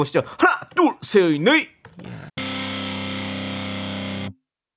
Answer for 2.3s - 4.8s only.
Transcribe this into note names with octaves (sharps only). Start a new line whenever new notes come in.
G2 C4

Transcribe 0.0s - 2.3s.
보시죠. 하나, 둘, 셋, 넷! 예.